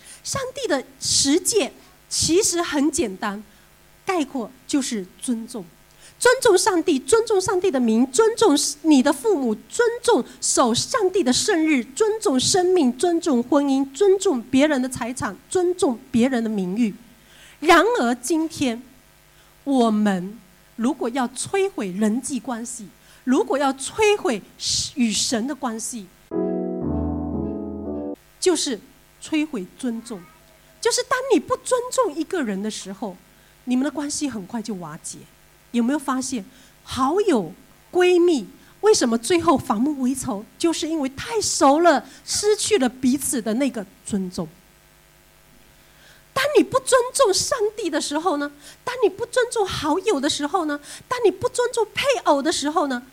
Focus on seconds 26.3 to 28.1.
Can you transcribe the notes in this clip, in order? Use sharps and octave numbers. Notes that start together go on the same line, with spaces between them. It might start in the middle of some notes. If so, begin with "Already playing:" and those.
F#3 B3 E4 G#4
E2 D3 A3
D3 G#3 C#4 E4 A4
A3 D4 F#4 B4 D5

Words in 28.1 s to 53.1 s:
就是摧毁尊重。就是当你不尊重一个人的时候，你们的关系很快就瓦解。有没有发现，好友、闺蜜为什么最后反目为仇？就是因为太熟了，失去了彼此的那个尊重。当你不尊重上帝的时候呢？当你不尊重好友的时候呢？当你不尊重配偶的时候呢？